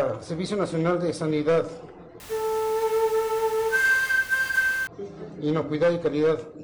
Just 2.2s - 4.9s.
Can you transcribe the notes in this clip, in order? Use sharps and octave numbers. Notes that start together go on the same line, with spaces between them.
A4
G6
G6
G6